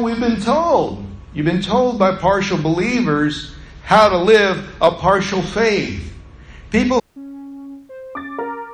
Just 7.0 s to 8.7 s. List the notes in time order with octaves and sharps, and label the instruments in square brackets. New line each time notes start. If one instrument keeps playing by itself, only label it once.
[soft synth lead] C#4
C5
[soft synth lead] C#4 [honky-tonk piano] D6 A6
[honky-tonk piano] A#4 A#5